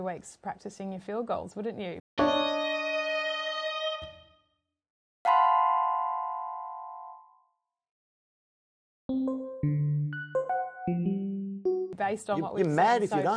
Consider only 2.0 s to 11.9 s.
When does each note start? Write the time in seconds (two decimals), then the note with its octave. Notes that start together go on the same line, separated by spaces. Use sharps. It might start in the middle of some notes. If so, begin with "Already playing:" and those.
2.19 D4 C#5 D#5
5.25 F5 F#5 A5 B5 C6
9.09 C4
9.28 C5
9.63 D3
10.13 F#6
10.35 C5
10.49 F#5
10.87 F3
11.06 G3
11.65 F#4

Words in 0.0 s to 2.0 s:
weeks practicing your field goals, wouldn't you?